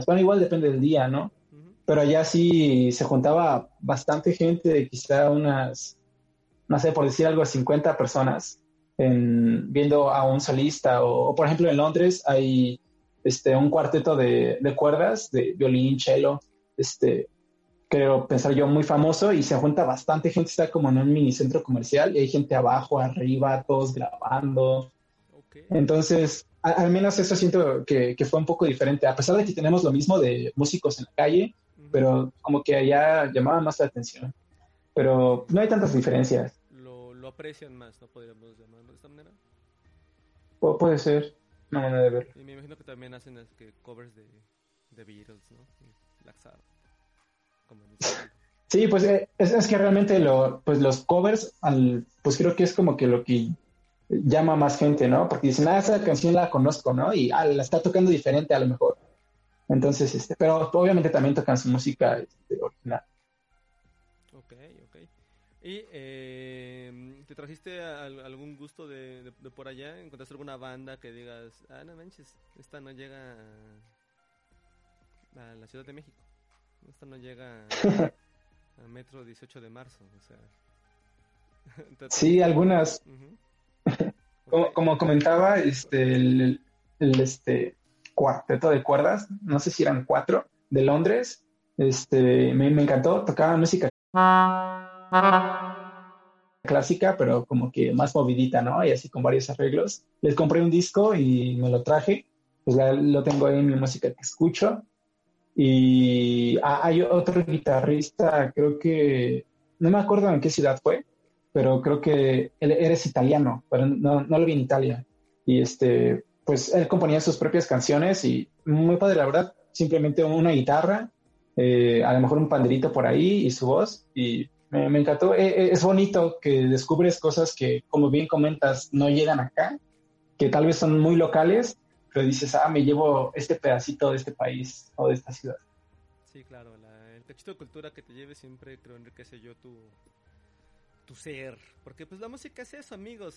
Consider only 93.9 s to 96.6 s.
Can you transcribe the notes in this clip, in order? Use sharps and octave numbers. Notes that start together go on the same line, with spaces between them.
F#3
F#3
G3
F#3